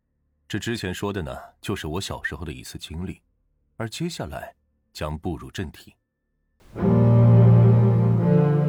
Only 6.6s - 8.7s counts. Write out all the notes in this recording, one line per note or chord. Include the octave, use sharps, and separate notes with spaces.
A#1 D#2 A#2 F3 G3 G#3
D3 F3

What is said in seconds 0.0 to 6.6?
这之前说的呢，就是我小时候的一次经历，而接下来将步入正题。